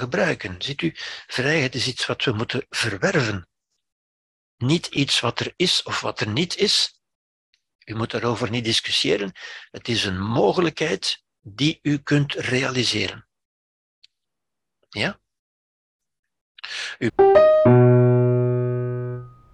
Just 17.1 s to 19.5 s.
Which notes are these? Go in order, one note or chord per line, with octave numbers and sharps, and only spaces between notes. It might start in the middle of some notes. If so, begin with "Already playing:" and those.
G4
D#5
B2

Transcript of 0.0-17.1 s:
gebruiken. Ziet u, vrijheid is iets wat we moeten verwerven. Niet iets wat er is of wat er niet is. U moet daarover niet discussiëren. Het is een mogelijkheid die u kunt realiseren. Ja? U